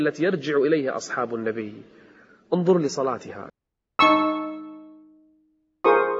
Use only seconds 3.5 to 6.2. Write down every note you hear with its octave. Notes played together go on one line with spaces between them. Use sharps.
D#4 A5 C#6 E6
F4 G#4 A#4 C5 C#6 D#6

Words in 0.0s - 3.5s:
التي يرجع إليها أصحاب النبي. انظر لصلاتها.